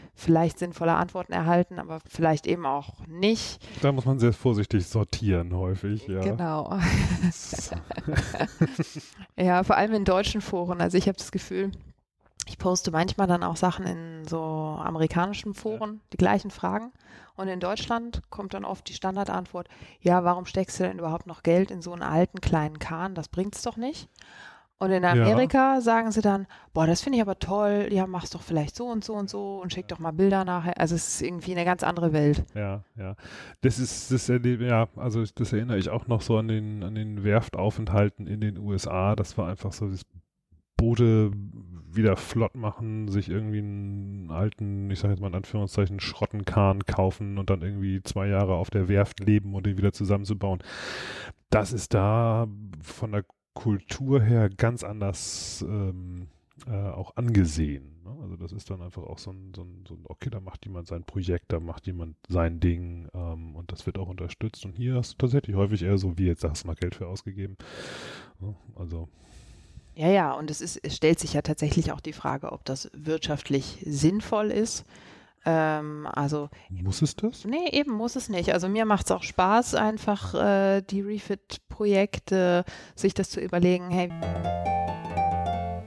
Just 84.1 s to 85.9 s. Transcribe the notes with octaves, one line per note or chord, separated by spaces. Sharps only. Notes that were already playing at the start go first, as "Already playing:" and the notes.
Already playing: E3
F2 E5
E5
F2 F5
A3 G5
E3 A5
A5
F2
G5
F2
F5
A3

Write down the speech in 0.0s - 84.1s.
vielleicht sinnvolle Antworten erhalten, aber vielleicht eben auch nicht. Da muss man sehr vorsichtig sortieren häufig, ja. Genau. ja, vor allem in deutschen Foren. Also ich habe das Gefühl, ich poste manchmal dann auch Sachen in so amerikanischen Foren, ja. die gleichen Fragen. Und in Deutschland kommt dann oft die Standardantwort, ja, warum steckst du denn überhaupt noch Geld in so einen alten kleinen Kahn? Das bringt's doch nicht. Und in Amerika ja. sagen sie dann, boah, das finde ich aber toll, ja, mach's doch vielleicht so und so und so und schick doch mal Bilder nachher. Also es ist irgendwie eine ganz andere Welt. Ja, ja. Das ist, das ja, also das erinnere ich auch noch so an den, an den Werftaufenthalten in den USA. Das war einfach so das Boote wieder flott machen, sich irgendwie einen alten, ich sage jetzt mal in Anführungszeichen, Schrottenkahn kaufen und dann irgendwie zwei Jahre auf der Werft leben und den wieder zusammenzubauen. Das ist da von der Kultur her ganz anders ähm, äh, auch angesehen. Ne? Also das ist dann einfach auch so ein, so, ein, so ein, okay, da macht jemand sein Projekt, da macht jemand sein Ding ähm, und das wird auch unterstützt. Und hier hast du tatsächlich häufig eher so, wie jetzt sagst du mal Geld für ausgegeben. Ja, also ja, ja, und es ist, es stellt sich ja tatsächlich auch die Frage, ob das wirtschaftlich sinnvoll ist. Ähm, also muss es das? Nee, eben muss es nicht. Also mir macht es auch Spaß, einfach äh, die Refit-Projekte, sich das zu überlegen, hey,